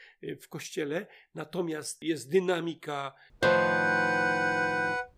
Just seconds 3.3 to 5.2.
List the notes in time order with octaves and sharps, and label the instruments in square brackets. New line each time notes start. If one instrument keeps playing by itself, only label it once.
[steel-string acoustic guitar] A2 D#3 F3 [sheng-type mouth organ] B4 F#5 [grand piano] C5 [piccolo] G6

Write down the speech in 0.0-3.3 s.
y, w kościele, natomiast jest dynamika,